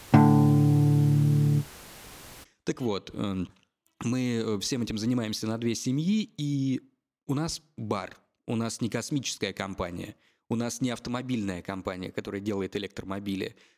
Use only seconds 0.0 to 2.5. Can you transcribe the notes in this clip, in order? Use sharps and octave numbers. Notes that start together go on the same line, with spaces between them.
A2 D3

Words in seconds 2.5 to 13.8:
Так вот, эм, мы э, всем этим занимаемся на две семьи, и у нас бар. У нас не космическая компания. У нас не автомобильная компания, которая делает электромобили.